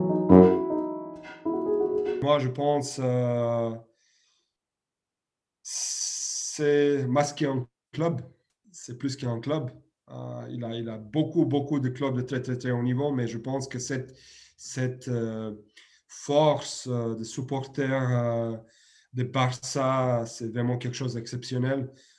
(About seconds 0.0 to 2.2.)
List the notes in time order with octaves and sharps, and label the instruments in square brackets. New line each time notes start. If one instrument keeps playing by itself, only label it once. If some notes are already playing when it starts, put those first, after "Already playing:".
Already playing: [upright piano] E3 F#3
D#4
[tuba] F#2 [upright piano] E4
[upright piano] F#4
D#4
E4
F#4
G#4
F#4
G#4
F#4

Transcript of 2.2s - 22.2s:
moi, je pense euh, c'est masqué un club. C'est plus qu'un club. Euh, il, a, il a beaucoup, beaucoup de clubs de très, très, haut niveau, mais je pense que cette, cette euh, force de supporters de Barça, c'est vraiment quelque chose d'exceptionnel.